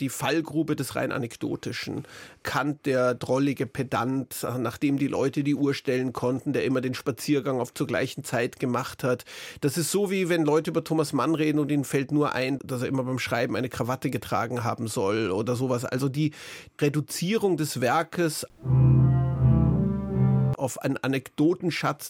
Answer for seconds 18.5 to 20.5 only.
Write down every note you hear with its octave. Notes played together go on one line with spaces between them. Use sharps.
D2 C3 E3
F3
D2 C3 E3
G3
F2 C3 G3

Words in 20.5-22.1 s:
auf einen Anekdotenschatz